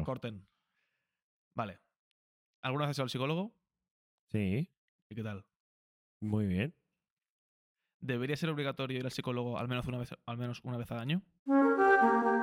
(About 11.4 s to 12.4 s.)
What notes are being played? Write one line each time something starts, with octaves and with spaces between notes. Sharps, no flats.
C#4
A#4
G4
A#3
G4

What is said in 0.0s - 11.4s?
Corten. Vale. ¿Alguna vez has ido al psicólogo? Sí, ¿Y qué tal? muy bien. ¿Debería ser obligatorio ir al psicólogo al menos una vez, al menos una vez al año?